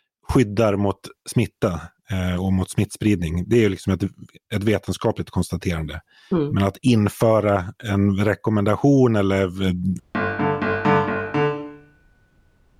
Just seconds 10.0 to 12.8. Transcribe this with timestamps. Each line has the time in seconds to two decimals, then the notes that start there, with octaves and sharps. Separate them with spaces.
10.15 G1
10.39 G2 D3
10.62 G1
10.85 G2 D3
11.08 G1
11.34 D3